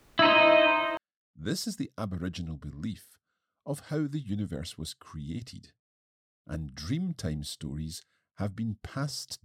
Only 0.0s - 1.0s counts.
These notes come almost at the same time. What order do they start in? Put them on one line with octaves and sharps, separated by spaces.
E4 D#4 C5 D#5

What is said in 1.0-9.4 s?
This is the Aboriginal belief of how the universe was created. And Dreamtime stories have been passed